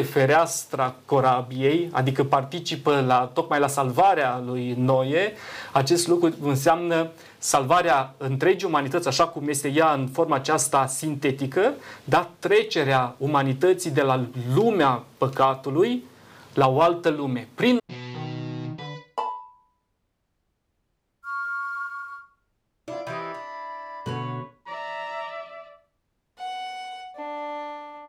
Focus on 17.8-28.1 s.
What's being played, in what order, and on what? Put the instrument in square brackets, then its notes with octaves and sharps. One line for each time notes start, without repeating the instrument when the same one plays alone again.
[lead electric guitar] B2 B3
[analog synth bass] D#3
[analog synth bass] D3 [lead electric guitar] B4
[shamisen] A5 B5
[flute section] C#6 F6
[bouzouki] D4 [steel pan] E4 F4
[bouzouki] E3 C4 G4 [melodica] E4 D5 B5 [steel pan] D#5 G5
[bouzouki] D4
[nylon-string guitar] B2 D3 A3 [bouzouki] F#4 B4 C#5
[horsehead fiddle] D5 E5 [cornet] A#5
[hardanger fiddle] F#5
D4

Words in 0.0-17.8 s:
fereastra corabiei, adică participă la, tocmai la salvarea lui Noe, acest lucru înseamnă salvarea întregii umanități, așa cum este ea în forma aceasta sintetică, dar trecerea umanității de la lumea păcatului la o altă lume, prin